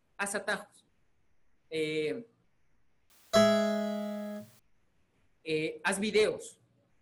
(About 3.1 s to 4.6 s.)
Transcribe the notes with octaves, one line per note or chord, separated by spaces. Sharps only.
G#3 E5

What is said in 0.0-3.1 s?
haz atajos, eh,